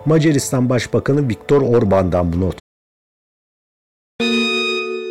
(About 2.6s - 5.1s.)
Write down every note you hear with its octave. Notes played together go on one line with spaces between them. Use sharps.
A#3 F#4 A4 D#6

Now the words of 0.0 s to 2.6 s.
Macaristan Başbakanı Viktor Orban'dan bu not.